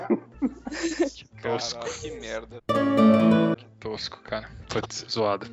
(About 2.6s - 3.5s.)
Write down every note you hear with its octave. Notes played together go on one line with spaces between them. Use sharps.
D5
C#4 C#5
A3 D5
D5
E3
B4